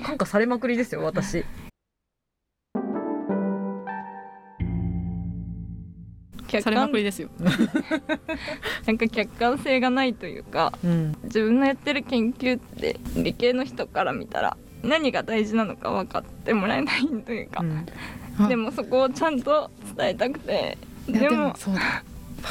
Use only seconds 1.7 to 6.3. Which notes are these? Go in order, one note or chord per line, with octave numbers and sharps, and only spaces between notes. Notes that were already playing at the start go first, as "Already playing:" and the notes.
G#3 A#3 C4 F#4 G4
D4 E4 A4
G3 A#4 B4
G5 A5 A#5
A1 F2